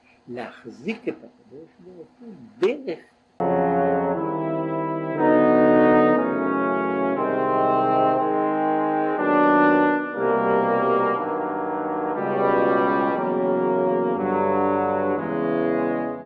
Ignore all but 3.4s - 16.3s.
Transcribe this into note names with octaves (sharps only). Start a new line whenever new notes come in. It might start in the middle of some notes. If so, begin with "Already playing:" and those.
Already playing: F2 C#3 F#3
D#3 G3 C4 E4
D3 F#3 B3 D#4 F#4
F#2 C#3 E3 A3 C#4
C2 C3 D#3 G#3 C4
D#3 G#3 C4
D#2 D#3 F#3 B3 D4
C2 B2 G3 A#3
G2 D#3 F#3 A#3
C#2 B2 G3
E2 C#3 F#3 A#3
G2 D3 F#3
E2 C#3 E3 G#3